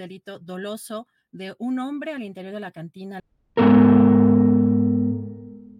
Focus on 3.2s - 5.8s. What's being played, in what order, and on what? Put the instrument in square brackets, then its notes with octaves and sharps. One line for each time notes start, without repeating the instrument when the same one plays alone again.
[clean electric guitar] G#2 C3 B3 A4 A#4